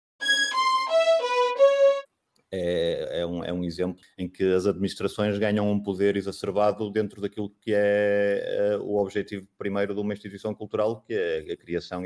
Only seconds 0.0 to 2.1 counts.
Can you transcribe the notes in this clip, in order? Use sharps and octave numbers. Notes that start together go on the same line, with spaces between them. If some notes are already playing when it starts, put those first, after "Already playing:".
G#6
C6
E5
B4
C#5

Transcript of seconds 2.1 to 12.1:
é, é um, é um exemplo em que as administrações ganham um poder exacerbado dentro daquilo que é eh, o objetivo primeiro de uma instituição cultural, que é a criação